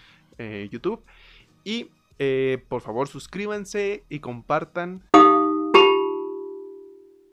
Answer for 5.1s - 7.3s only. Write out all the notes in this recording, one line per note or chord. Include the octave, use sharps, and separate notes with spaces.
D#4 G4 F5 D#6
F4 G4 A5 B5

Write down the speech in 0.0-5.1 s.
eh, YouTube. Y eh, por favor suscríbanse y compartan.